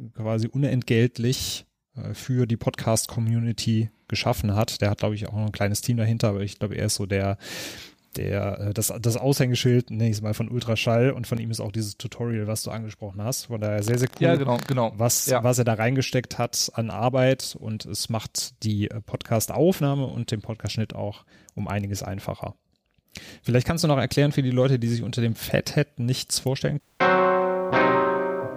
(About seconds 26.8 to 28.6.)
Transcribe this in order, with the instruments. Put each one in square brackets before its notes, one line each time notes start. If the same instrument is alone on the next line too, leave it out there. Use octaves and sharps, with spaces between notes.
[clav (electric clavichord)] F#3 C4 F#4 C5
C3 F#3 C4 D#4